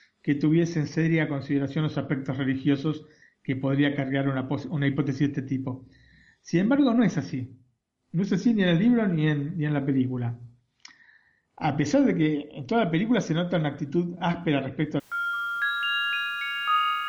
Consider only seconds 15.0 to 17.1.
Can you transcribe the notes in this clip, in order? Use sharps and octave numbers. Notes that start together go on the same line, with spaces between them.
F6
D6
G#6
F7
D#7
C#7
D#6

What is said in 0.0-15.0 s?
que tuviese en seria consideración los aspectos religiosos que podría cargar una, hipótesis de este tipo. Sin embargo, no es así. No es así ni en el libro ni en la película. A pesar de que en toda la película se nota una actitud áspera respecto a